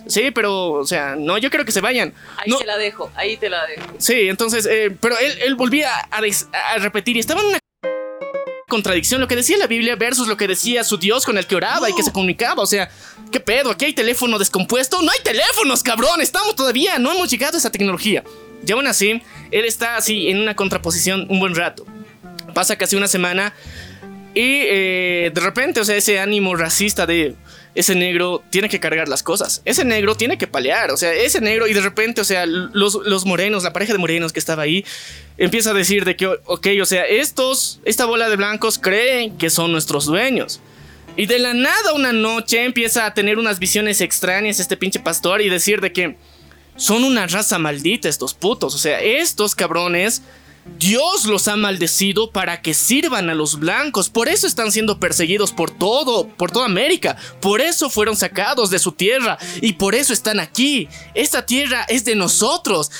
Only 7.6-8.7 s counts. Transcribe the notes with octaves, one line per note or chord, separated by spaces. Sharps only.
D#4 G#4 C5 D#5
C#5
C#5
C5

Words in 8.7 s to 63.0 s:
contradicción lo que decía la Biblia versus lo que decía su Dios con el que oraba y que se comunicaba. O sea, ¿qué pedo? ¿Aquí hay teléfono descompuesto? No hay teléfonos, cabrón. Estamos todavía, no hemos llegado a esa tecnología. Y aún así, él está así en una contraposición un buen rato. Pasa casi una semana y eh, de repente, o sea, ese ánimo racista de ese negro tiene que cargar las cosas. Ese negro tiene que palear. O sea, ese negro y de repente, o sea, los, los morenos, la pareja de morenos que estaba ahí, empieza a decir de que, ok, o sea, estos, esta bola de blancos creen que son nuestros dueños. Y de la nada una noche empieza a tener unas visiones extrañas este pinche pastor y decir de que son una raza maldita estos putos. O sea, estos cabrones, Dios los ha maldecido para que sirvan a los blancos. Por eso están siendo perseguidos por todo, por toda América. Por eso fueron sacados de su tierra y por eso están aquí. Esta tierra es de nosotros.